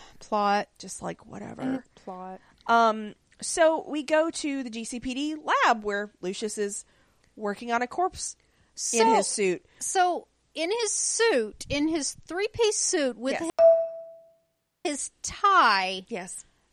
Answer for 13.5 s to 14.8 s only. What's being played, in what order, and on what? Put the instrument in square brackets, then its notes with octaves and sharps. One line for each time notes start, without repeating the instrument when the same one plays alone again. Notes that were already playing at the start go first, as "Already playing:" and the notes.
[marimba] E5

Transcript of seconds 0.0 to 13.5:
plot, Just like, whatever. plot. Um, so we go to the GCPD lab where Lucius is working on a corpse in his suit. So in his suit, in his three-piece suit with Yes.